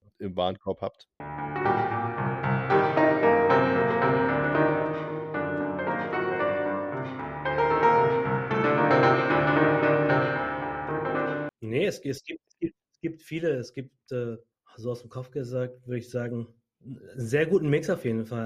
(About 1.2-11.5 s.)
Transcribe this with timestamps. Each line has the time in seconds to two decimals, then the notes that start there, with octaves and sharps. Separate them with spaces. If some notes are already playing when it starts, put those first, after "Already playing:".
Already playing: D2
1.38 D2
1.56 F#4
1.64 A#2 G3 G4
1.91 A#2
2.18 C2
2.43 C2
2.70 D#3 G3 G4
2.96 D#3 D#4
3.23 F#2 A#3
3.50 F#2 C3 C4
3.76 C3 A#3
3.90 A#3
4.02 D2 C3 C4
4.28 D2 D3 D4
4.44 D4
4.55 D#3 D#4
4.81 D#3
5.08 D#3
5.34 F#2 D3 D4
5.60 F#2
5.79 C5
5.87 D#3 A#3 A#4
6.13 D#3 F#4 F#5
6.31 C5
6.39 G2 D4 D5
6.66 G2
6.92 C3
7.19 D2
7.45 D2 C5
7.58 A#4
7.70 D#3 A4
7.83 A#3 A#4
7.97 C3
8.25 C2
8.50 C2 A3 A4
8.64 D3 D4
8.77 D#3 A#3
8.90 C3 C4
9.03 C3 C4
9.30 D2 D3 D4
9.47 D4
9.56 D2 D#3 D#4
9.83 D3 D#3 D4
10.09 C3 C4
10.36 D2
10.62 D2
10.88 D#3
11.05 C4
11.14 D3 D4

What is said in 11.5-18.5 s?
Nee, es, es, gibt, es, gibt, es gibt viele, es gibt, äh, so aus dem Kopf gesagt, würde ich sagen, sehr guten Mix auf jeden Fall.